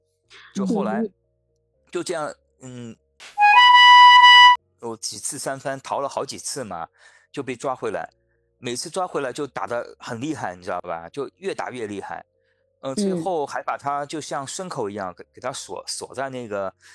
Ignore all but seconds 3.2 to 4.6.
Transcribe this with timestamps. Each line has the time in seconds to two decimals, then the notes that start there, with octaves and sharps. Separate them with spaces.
3.39 G#5
3.55 B5
3.72 B5
4.21 B5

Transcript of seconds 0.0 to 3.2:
就后来嗯就这样，嗯，